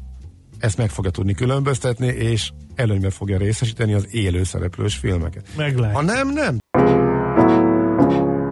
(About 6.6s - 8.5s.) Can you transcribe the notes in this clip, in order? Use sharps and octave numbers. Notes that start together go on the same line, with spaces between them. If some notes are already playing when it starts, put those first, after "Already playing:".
C#2 C3 F3 G#3
A2 F#3 B3 E4
C#2 C#3 F3 G#3